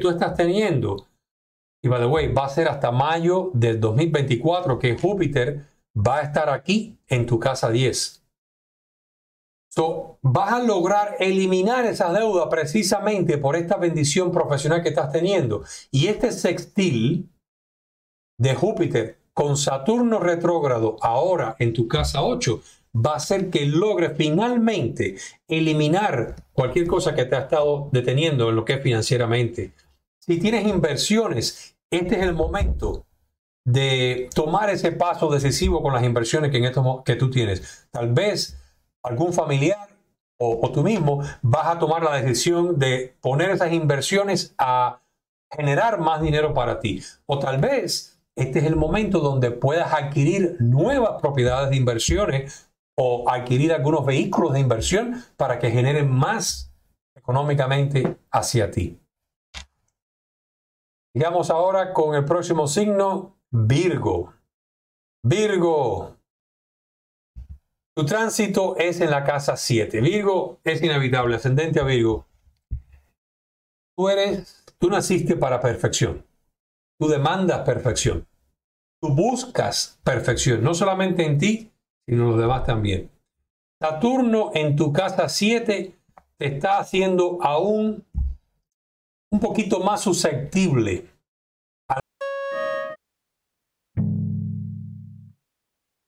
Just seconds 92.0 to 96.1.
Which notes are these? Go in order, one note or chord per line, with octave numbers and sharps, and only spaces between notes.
C#5
D#5
G#2 C#3 E3 G#3